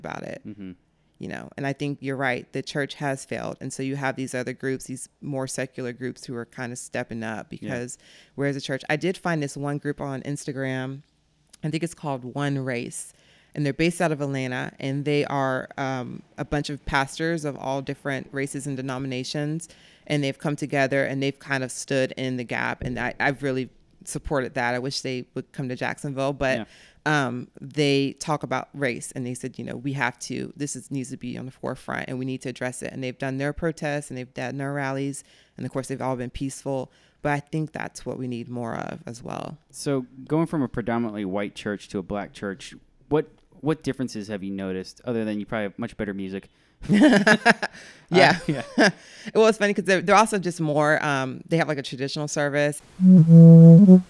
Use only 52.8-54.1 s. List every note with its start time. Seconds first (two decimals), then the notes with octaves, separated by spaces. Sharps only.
53.00 F#3
53.18 D#3
53.26 E3
53.79 G#3
53.86 F#3